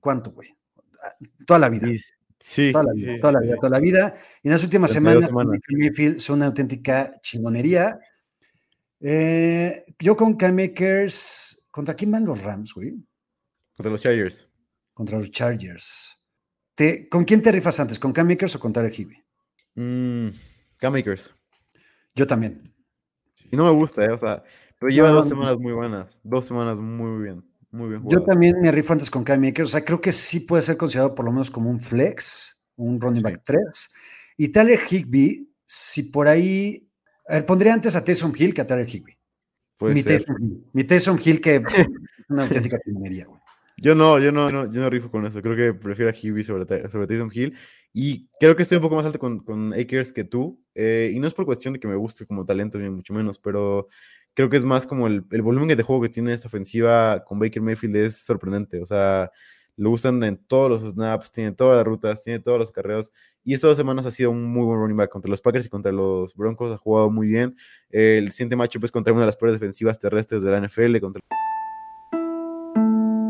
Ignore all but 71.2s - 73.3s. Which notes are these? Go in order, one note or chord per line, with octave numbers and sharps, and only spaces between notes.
A5
E4
A3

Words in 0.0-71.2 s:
¿Cuánto, güey? Toda la vida. Sí, Toda la vida, sí, toda la vida, sí. toda la vida. Y en las últimas 32 semanas, semanas. Mayfield son una auténtica chingonería. Eh, yo con Cam Akers, ¿contra quién van los Rams, güey? Contra los Chargers. Contra los Chargers. Te- ¿Con quién te rifas antes? ¿Con Cam Akers o con Tarek Hibbie? Mm, Cam Akers. Yo también. Y no me gusta, ¿eh? O sea, pero lleva No, dos semanas muy buenas. Dos semanas muy bien. Muy bien Yo también me rifo antes con Cam Akers. O sea, creo que sí puede ser considerado por lo menos como un flex, un running back Sí. 3. Y Tyler Higby, si por ahí. A ver, pondría antes a Taysom Hill que a Tyler Higby. Puede Mi. Taysom Hill. Mi Taysom Hill que una auténtica chingonería, güey. Yo no, yo no, no, yo no rifo con eso. Creo que prefiero a sobre, sobre Taysom Hill. Y creo que estoy un poco más alto con, con Akers que tú. eh, y no es por cuestión de que me guste como talento, ni mucho menos, pero creo que es más como el, el volumen de juego que tiene esta ofensiva con Baker Mayfield es sorprendente. O sea, lo usan en todos los snaps, tiene todas las rutas, tiene todos los carreos. Y estas dos semanas ha sido un muy buen running back contra los Packers y contra los Broncos. Ha jugado muy bien. El siguiente matchup es contra una de las peores defensivas terrestres de la NFL, contra